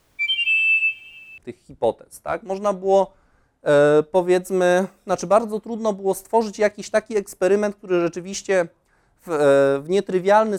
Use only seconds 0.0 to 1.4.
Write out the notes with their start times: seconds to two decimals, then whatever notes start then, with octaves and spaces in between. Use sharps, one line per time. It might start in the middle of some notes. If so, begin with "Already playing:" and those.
0.19 D7
0.28 G7
0.37 F7
0.46 E7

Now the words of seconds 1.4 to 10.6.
tych hipotez. Tak? Można było, powiedzmy, znaczy bardzo trudno było stworzyć jakiś taki eksperyment, który rzeczywiście w, e, w nietrywialny